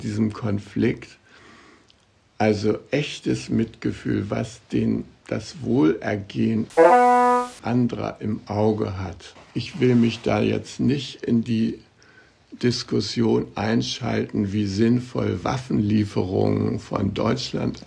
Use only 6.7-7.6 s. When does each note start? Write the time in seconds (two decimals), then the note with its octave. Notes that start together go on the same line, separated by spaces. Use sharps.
6.76 E3
6.83 F3
6.89 B3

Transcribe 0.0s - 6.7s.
diesem Konflikt. Also echtes Mitgefühl, was den, das Wohlergehen